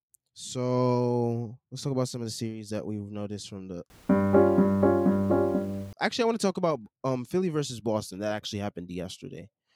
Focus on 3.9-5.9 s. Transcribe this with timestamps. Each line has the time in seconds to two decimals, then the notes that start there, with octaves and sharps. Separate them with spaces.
4.09 G2
4.33 G3 C#4 F4
4.58 G2
4.82 G3 C#4 F4
5.06 G2
5.30 G3 C#4 F4
5.54 G2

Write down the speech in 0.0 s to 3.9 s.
So let's talk about some of the series that we've noticed from the.